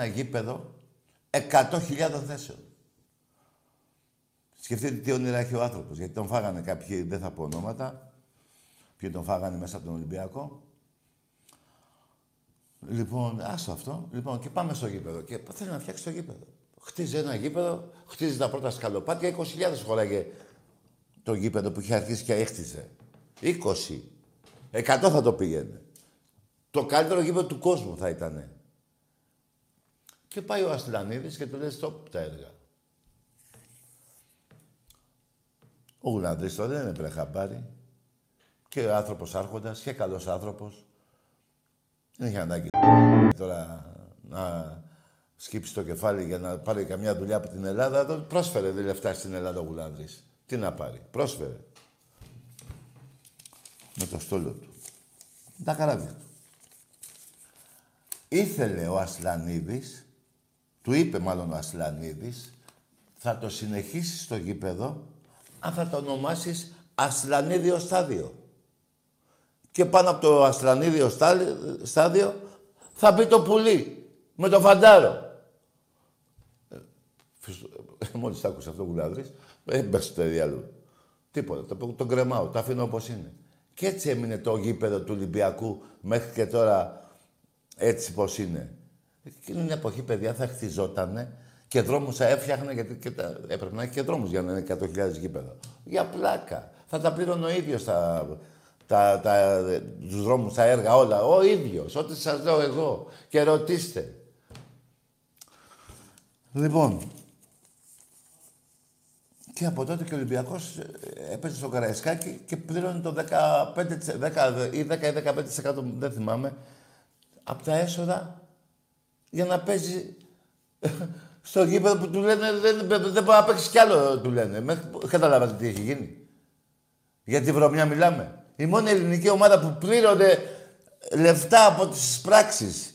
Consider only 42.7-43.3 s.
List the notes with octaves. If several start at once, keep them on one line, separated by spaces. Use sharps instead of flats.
G5
A#1 A5
A2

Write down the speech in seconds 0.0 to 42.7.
γήπεδο 100.000 θέσεων. Σκεφτείτε τι όνειρα έχει ο άνθρωπος, γιατί τον φάγανε κάποιοι, δεν θα πω ονόματα, Ποιοι τον φάγανε μέσα από τον Ολυμπιακό. Λοιπόν, άστο αυτό. Λοιπόν, και πάμε στο γήπεδο. Και θέλει να φτιάξει το γήπεδο. χτίζει ένα γήπεδο, χτίζει τα πρώτα σκαλοπάτια, 20.000 χωράγε το γήπεδο που είχε αρχίσει και έχτιζε. 20. 100 θα το πήγαινε. Το καλύτερο γήπεδο του κόσμου θα ήταν. Και πάει ο Αστυλανίδης και του λέει stop τα έργα. Ο Γουλανδρής τώρα δεν έπρεπε χαμπάρι. Και άνθρωπος άρχοντας και καλός άνθρωπος. Δεν είχε ανάγκη